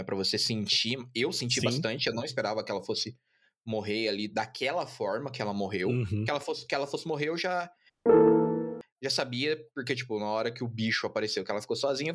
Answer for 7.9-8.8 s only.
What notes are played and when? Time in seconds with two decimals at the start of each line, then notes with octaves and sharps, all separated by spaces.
8.06 A#3
8.09 A4
8.13 E3